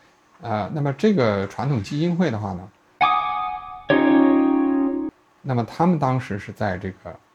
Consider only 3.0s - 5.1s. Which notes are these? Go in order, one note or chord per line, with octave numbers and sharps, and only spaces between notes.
F#5 G#5 D6 D#6
C#4 D#4 F4 G4 C#5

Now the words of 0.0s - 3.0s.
啊，那么这个传统基金会的话呢，